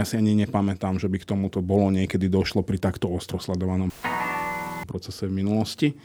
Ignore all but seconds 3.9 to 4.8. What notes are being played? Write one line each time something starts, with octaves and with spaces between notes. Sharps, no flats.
E2 B2 F#3 B3 D#4
D4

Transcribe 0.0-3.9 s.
Ja si ani nepamätám, že by k tomuto bolo niekedy došlo pri takto ostro sledovanom